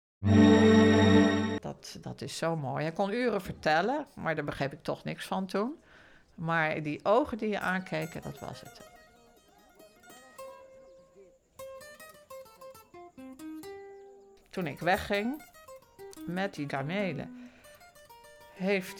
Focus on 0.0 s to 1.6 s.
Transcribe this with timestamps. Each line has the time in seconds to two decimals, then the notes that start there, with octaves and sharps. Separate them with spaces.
0.21 G2 A3 A#6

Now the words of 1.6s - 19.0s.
Dat, dat is zo mooi. Hij kon uren vertellen, maar daar begreep ik toch niks van toen. Maar die ogen die je aankeken, dat was het. Toen ik wegging, met die kamelen, heeft